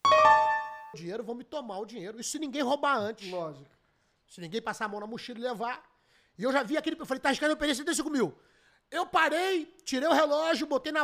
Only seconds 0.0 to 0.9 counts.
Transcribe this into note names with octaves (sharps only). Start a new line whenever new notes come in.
C#6
D#5
D6
A5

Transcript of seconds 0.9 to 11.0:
dinheiro, vão me tomar o dinheiro. Isso se ninguém roubar antes. Lógico. Se ninguém passar a mão na mochila e levar. E eu já vi aquele. Eu falei, tá arriscando eu perder 75 mil. Eu parei, tirei o relógio, botei na